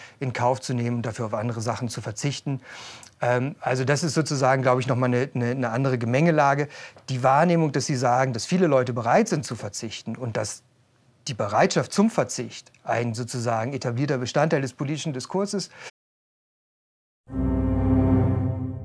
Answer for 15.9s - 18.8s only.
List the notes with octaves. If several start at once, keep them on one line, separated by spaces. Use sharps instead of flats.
B1 E2 G2 C3 C4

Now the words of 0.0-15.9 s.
in Kauf zu nehmen dafür auf andere Sachen zu verzichten. Ähm, also das ist sozusagen, glaube ich, nochmal eine, eine, eine andere Gemengelage. Die Wahrnehmung, dass Sie sagen, dass viele Leute bereit sind zu verzichten und dass die Bereitschaft zum Verzicht ein sozusagen etablierter Bestandteil des politischen Diskurses,